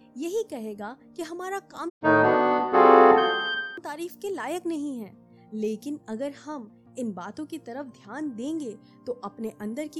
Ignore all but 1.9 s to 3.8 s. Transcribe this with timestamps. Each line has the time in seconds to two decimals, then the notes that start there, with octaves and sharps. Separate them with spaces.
2.03 A2 D#3 A3 D#4
2.23 B3 D4 F#4
2.73 G3 C4 F4 F#4 G#4 A4
3.17 G6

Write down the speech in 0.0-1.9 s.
यही कहेगा कि हमारा काम